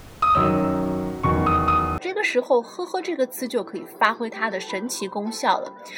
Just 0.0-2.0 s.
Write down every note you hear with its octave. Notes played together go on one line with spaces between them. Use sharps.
D#6
F#2 D#3 F#3 E6
E2 D#3 F#3 C#6
D#6
D#6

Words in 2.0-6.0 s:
这个时候，呵呵这个词就可以发挥它的神奇功效了。